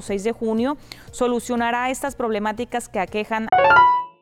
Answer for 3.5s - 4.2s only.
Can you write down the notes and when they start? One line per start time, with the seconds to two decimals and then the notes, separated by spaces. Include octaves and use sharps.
3.52 F#5
3.58 C#5
3.64 A5
3.70 F6
3.76 B5